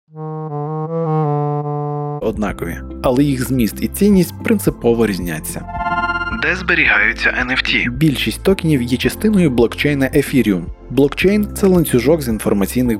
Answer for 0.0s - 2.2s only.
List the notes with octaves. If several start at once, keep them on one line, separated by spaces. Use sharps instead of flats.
D#3
D3
D#3
E3
D#3
D3
D3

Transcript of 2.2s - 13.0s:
однакові, але їх зміст і цінність принципово різняться. Де зберігаються NFT? Більшість токенів є частиною блокчейна Ethereum. Блокчейн це ланцюжок з інформаційних